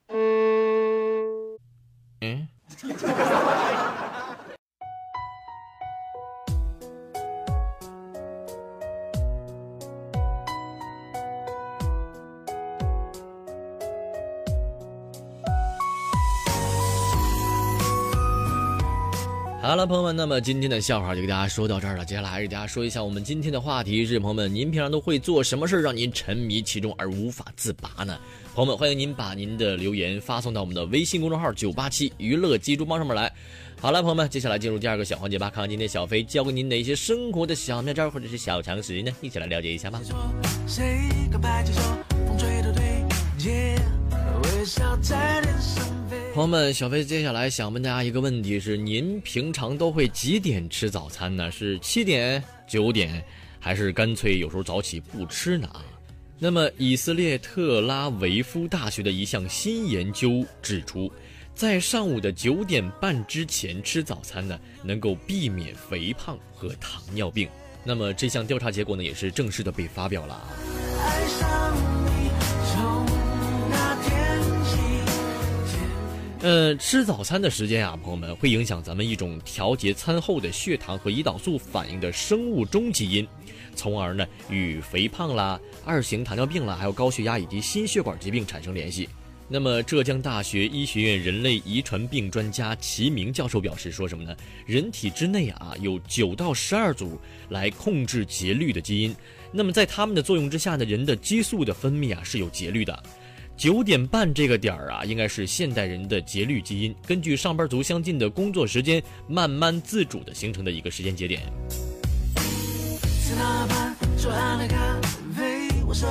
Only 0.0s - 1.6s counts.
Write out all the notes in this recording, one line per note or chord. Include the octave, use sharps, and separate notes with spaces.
A3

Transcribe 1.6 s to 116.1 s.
嗯。好了，朋友们，那么今天的笑话就给大家说到这儿了。接下来还是给大家说一下我们今天的话题是：朋友们，您平常都会做什么事让您沉迷其中而无法自拔呢？朋友们，欢迎您把您的留言发送到我们的微信公众号“九八七娱乐鸡猪帮”上面来。好了，朋友们，接下来进入第二个小环节吧，看看今天小飞教给您哪些生活的小妙招或者是小常识呢？一起来了解一下吧。朋友们，小飞接下来想问大家一个问题：是您平常都会几点吃早餐呢？是七点、九点，还是干脆有时候早起不吃呢？啊那么，以色列特拉维夫大学的一项新研究指出，在上午的九点半之前吃早餐呢，能够避免肥胖和糖尿病。那么，这项调查结果呢，也是正式的被发表了。爱呃，吃早餐的时间啊，朋友们会影响咱们一种调节餐后的血糖和胰岛素反应的生物钟基因，从而呢与肥胖啦、二型糖尿病啦、还有高血压以及心血管疾病产生联系。那么，浙江大学医学院人类遗传病专家齐明教授表示，说什么呢？人体之内啊有九到十二组来控制节律的基因，那么在它们的作用之下呢，人的激素的分泌啊是有节律的。九点半这个点儿啊，应该是现代人的节律基因根据上班族相近的工作时间，慢慢自主的形成的一个时间节点。